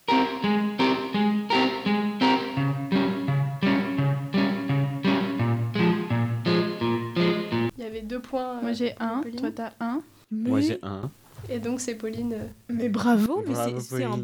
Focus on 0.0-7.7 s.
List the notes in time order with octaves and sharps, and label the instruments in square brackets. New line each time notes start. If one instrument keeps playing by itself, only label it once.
[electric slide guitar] C4 G4 A#4
G#3
C4 G4 A#4
G#3
C4 G4 A#4
G#3
C4 G4 A#4
C#3
G3 C#4
C#3
G3 C#4
C#3
G3 C#4
C#3
G3 C#4
A#2
F3 G#3
A#2
F3 G#3
A#2
F3 G#3
A#2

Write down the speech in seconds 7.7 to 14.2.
Il y avait deux points. Moi euh, j'ai un, Pauline. toi t'as un. Moi j'ai un. Et donc c'est Pauline. euh, Mais bravo, mais Bravo, c'est- c'est un Pauline.